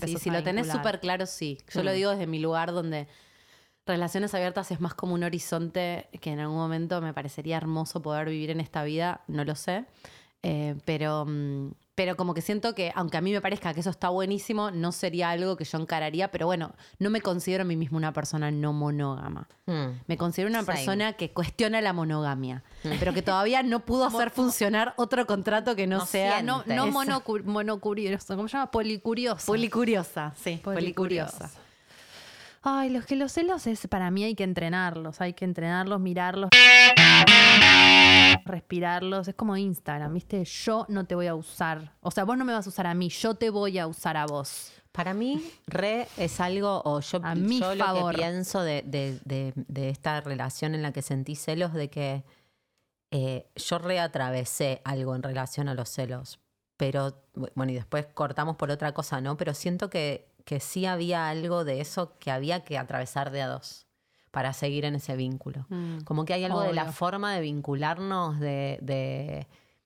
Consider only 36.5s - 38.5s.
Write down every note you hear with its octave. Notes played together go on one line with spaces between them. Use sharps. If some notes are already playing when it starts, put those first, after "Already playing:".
B3
E2
G#3 A#3
F#2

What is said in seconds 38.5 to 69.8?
respirarlos. Es como Instagram, ¿viste? Yo no te voy a usar. O sea, vos no me vas a usar a mí, yo te voy a usar a vos. Para mí, re es algo, o yo, A mi yo lo favor. que pienso de, de- de- de esta relación en la que sentí celos, de que eh, yo reatravesé algo en relación a los celos. Pero, bueno, y después cortamos por otra cosa, ¿no? Pero siento que, que sí había algo de eso que había que atravesar de a dos para seguir en ese vínculo. Mm. Como que hay algo de la forma de vincularnos, de, de,